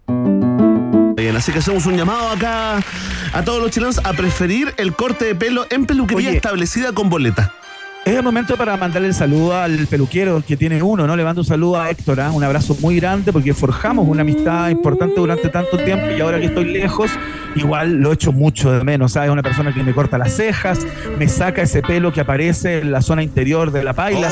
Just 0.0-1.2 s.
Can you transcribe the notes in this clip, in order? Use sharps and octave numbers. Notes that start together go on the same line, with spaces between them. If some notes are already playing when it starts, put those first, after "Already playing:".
B2
G3 D4
B2
A3 E4
B2
A3 E4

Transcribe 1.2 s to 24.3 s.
bien. Así que hacemos un llamado acá a todos los chilenos a preferir el corte de pelo en peluquería Oye. establecida con boleta. Es el momento para mandarle el saludo al peluquero que tiene uno, ¿no? Le mando un saludo a Héctor, ¿ah? un abrazo muy grande porque forjamos una amistad importante durante tanto tiempo y ahora que estoy lejos, igual lo echo mucho de menos, ¿sabes? Una persona que me corta las cejas, me saca ese pelo que aparece en la zona interior de la paila.